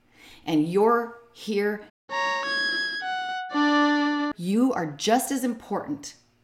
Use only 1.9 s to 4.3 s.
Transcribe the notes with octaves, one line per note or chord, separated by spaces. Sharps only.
C#5 A#5
G#6
F#5
D4 D5